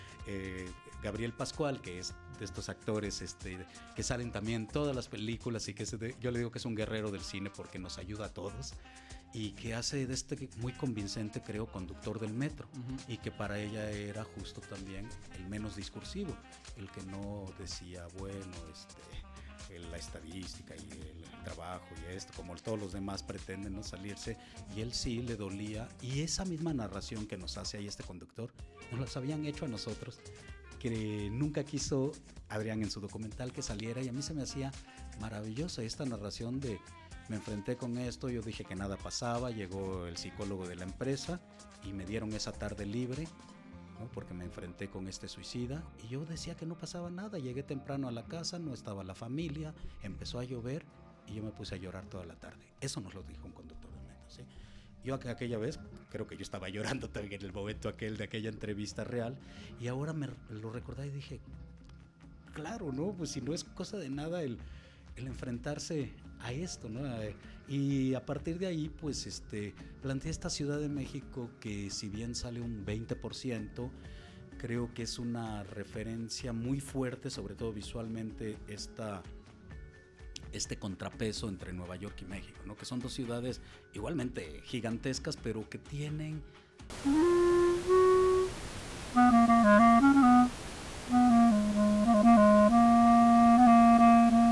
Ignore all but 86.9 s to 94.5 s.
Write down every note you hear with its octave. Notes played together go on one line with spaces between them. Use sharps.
C#4
D#4
F4
F#4
B3
A#3
A#3
G#3
A#3
C#4
C#4
B3
B3
A#3
G#3
G#3
A#3
G#3
A#3
G#3
A#3
B3
A#3
A#3
A#3